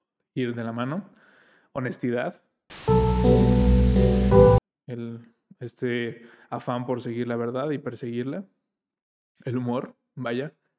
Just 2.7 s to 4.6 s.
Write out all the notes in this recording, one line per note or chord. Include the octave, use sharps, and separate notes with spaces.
B1 A4
B2 G3 B3
B1
B2 G3 B3
A1 G4 B4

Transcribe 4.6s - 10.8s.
el, este afán por seguir la verdad y perseguirla. El humor, vaya,